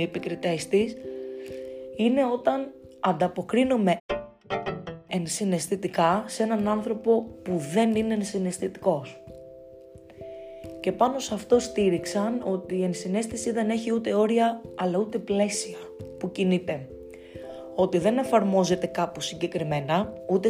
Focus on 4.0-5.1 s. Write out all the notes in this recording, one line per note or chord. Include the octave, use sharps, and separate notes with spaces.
G#3 A#3 D4 F4 D5 D6
G#2 G3 A4 D#5 F5 D6
D#2 A2 F#3 E5
E3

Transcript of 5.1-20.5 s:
ενσυναισθητικά σε έναν άνθρωπο που δεν είναι ενσυναισθητικός. Και πάνω σε αυτό στήριξαν ότι η ενσυναίσθηση δεν έχει ούτε όρια αλλά ούτε πλαίσια που κινείται. Ότι δεν εφαρμόζεται κάπου συγκεκριμένα, ούτε